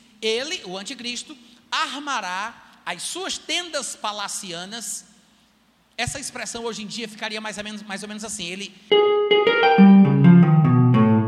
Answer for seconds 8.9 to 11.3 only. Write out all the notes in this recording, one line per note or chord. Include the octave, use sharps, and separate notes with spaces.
G#4
G#4
A#4
G5
G3
C#3
F3
D#3
B2
A2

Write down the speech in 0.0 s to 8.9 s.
Ele, o anticristo, armará as suas tendas palacianas. Essa expressão hoje em dia ficaria mais ou menos, mais ou menos assim: ele